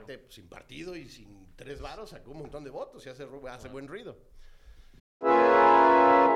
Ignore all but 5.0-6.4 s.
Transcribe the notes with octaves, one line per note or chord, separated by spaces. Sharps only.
A#3 C#4 F4 G#4 B4 E5